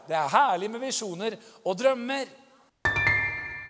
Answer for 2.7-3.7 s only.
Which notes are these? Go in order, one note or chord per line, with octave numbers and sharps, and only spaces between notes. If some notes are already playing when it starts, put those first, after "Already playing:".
A6
D7
C7